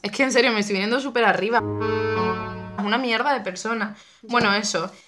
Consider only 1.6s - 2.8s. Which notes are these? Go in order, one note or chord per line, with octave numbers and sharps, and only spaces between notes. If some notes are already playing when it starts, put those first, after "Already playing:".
Already playing: G#2 G#3
A3
F#3 A3